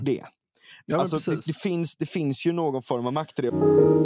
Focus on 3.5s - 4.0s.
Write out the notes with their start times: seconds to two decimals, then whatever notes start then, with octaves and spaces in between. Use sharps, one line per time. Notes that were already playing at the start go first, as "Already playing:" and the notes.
Already playing: F#2 D#3
3.61 G#4
3.78 E2 D#3 A#4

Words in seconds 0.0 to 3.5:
det. Ja, alltså, det, det, finns, det finns ju någon form av makt i det.